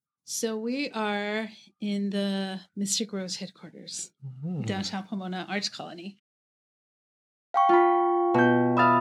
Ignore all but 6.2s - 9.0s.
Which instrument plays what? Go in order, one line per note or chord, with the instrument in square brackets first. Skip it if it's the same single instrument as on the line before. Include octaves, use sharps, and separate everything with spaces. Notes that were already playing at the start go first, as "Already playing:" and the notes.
[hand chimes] F5 G5 C#6
[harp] F4 B5
B2 G6
[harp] E5 F5 [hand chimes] B5 D#6 A6